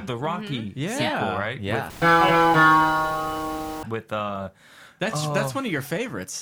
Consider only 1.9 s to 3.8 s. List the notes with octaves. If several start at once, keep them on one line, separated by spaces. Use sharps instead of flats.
E3
F#3
E3
D#3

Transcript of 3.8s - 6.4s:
With, with uh, That's Oh. that's one of your favorites.